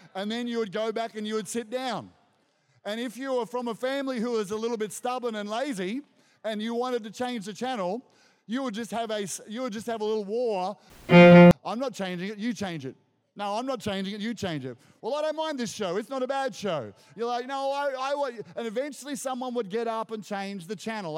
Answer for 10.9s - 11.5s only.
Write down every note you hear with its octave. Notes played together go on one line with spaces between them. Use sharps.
F3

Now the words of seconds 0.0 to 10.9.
and then you would go back and you would sit down. And if you were from a family who was a little bit stubborn and lazy, and you wanted to change the channel, you would just have a you would just have a little war.